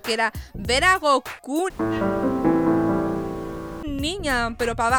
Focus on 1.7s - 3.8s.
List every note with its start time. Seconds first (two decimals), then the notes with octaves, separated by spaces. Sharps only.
1.79 A2
2.01 G3
2.23 C4
2.44 E3
2.67 A2
2.89 G3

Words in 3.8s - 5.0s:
niña, pero para